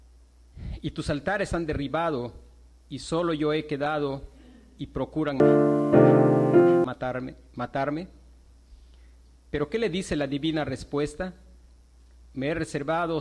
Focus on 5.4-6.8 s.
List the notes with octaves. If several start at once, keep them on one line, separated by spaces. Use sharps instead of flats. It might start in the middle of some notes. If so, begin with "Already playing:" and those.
Already playing: D3 A3 D4 F4
C3 D#3 A3 D4 F4
F3 C4 F4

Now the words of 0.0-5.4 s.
y tus altares han derribado y solo yo he quedado y procuran